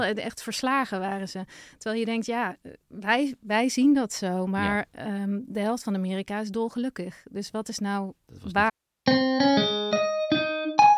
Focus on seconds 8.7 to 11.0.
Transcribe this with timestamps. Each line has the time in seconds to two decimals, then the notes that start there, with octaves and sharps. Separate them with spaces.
9.08 C4
9.40 C#4
9.57 G#3
9.93 D#5
10.32 D#4
10.79 G#5